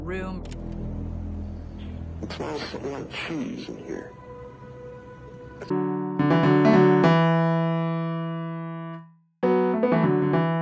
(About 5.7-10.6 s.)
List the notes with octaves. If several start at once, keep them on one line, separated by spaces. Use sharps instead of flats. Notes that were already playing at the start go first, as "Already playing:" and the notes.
Already playing: D3 F#3
D3
E3
D3 F#3
A3
D3 F#3
E3
F#3 B3
A3
B3
E3 A3
D3 F#3
D3
E3